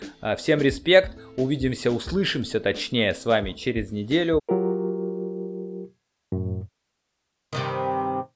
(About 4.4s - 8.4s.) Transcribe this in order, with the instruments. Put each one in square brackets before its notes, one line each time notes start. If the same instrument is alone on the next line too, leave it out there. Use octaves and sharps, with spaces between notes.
[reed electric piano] F#3 F4 G4 A#4
F#2 A2
[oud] G2 C3 D#3